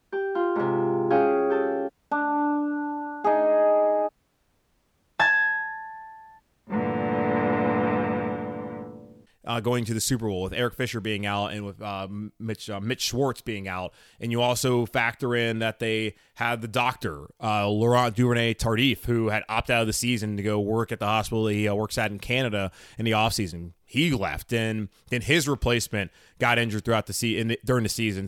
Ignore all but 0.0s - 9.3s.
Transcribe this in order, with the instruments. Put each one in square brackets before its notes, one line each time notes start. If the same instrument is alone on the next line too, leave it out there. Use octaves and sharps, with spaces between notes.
[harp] G4
F4
G#2 C3
C#4 F#4 G#4 F5 G5
G4 A4
[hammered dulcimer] D4
D#4 G#4
[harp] A5 G#6 A6
[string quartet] D2 G2 A#2 D3 E3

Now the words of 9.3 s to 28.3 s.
uh, going to the Super Bowl with Eric Fisher being out and with uh, Mitch uh, Mitch Schwartz being out, and you also factor in that they had the doctor uh, Laurent Duvernay Tardif who had opted out of the season to go work at the hospital he uh, works at in Canada in the offseason. He left, and then his replacement got injured throughout the season during the season.